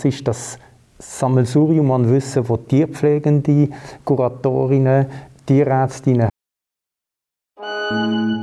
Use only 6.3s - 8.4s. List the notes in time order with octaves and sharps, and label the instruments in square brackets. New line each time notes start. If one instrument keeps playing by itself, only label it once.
[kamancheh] G#3 F#6
[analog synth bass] A2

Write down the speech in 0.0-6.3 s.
ist das Sammelsurium an Wissen, das Tierpflegende, Kuratorinnen, Tierärztinnen